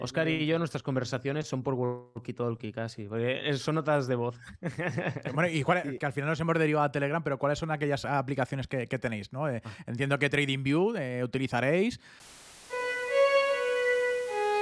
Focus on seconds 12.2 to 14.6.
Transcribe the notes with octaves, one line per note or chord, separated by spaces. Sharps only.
B4
C#5
B4
G#4